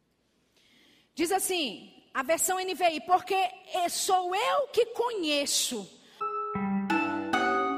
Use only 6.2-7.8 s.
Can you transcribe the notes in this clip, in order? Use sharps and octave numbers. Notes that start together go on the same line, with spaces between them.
G#4 E6
G3
G2 E4 A5 F#6
D#2 C#4 F#5 D#6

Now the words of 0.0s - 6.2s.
Diz assim, a versão NVI, porque sou eu que conheço